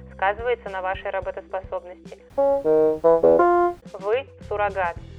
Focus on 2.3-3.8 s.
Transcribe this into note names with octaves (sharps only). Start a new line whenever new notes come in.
C#4
D#3
E3
E2
F4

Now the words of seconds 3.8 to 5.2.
Вы– суррогат.